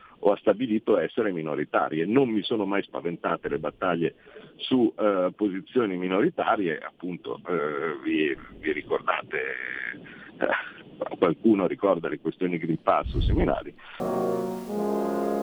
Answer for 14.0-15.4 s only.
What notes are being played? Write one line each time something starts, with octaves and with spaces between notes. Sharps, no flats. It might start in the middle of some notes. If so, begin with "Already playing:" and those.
Already playing: C3 D#3 F#3 A#3 F4
F#2 F3 G#3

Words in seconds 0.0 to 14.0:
o ha stabilito essere minoritarie. Non mi sono mai spaventate le battaglie su eh, posizioni minoritarie, appunto eh, vi, vi ricordate, eh, qualcuno ricorda le questioni Green Pass o similari,